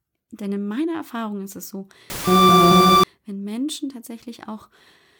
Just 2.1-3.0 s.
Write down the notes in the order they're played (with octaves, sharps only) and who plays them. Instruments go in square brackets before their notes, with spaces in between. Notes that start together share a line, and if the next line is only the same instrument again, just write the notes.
[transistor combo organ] F#3 [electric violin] D6
[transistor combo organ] F3
F#3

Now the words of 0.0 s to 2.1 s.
Denn in meiner Erfahrung ist es so,